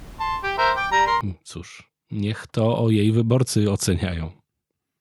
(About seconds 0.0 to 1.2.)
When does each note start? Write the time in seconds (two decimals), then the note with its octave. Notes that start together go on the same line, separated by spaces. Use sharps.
0.20 A5 C6
0.43 G4 G5
0.58 A#4 C5 E5
0.76 G5 D6
0.92 G3 A#5
1.07 A#4 C6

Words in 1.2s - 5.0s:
cóż, niech to o jej wyborcy oceniają.